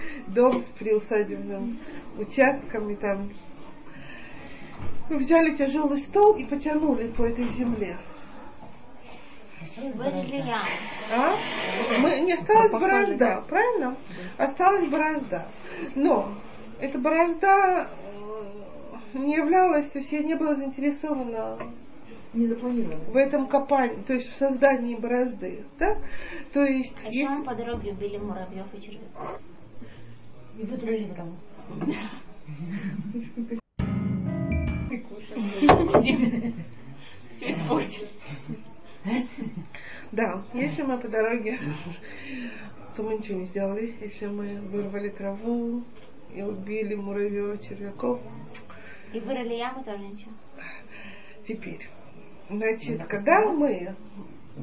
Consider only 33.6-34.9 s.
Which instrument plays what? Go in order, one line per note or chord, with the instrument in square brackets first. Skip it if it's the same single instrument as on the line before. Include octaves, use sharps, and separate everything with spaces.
[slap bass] D#1 B1 F#3 [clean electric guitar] G2 C3 G#3
[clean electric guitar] C#3 D#4 E4
[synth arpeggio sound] D#2 D7
[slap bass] E1 A#1